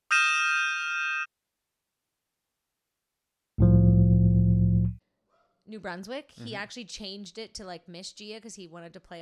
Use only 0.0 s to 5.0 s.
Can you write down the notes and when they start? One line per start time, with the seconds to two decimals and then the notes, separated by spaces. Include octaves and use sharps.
0.11 D#6 F6 G6 A#6 D#7 E7
3.58 C2 A2 F3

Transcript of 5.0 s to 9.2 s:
New Brunswick, he actually changed it to like Miss Gia because he wanted to play